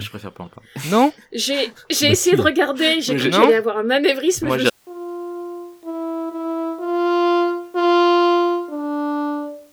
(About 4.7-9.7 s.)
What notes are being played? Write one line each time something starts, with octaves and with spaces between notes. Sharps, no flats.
F4
E4
E4
F4
F4
D4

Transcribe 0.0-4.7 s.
Je, préfère pas en parler. Non? J'ai j'ai essayé de regarder, j'ai cru que j'allais avoir un anévrisme, Moi, je me